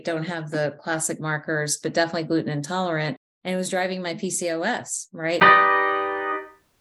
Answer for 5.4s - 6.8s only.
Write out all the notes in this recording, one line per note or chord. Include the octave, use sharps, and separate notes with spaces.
D#4 G4 B4 D5 D#5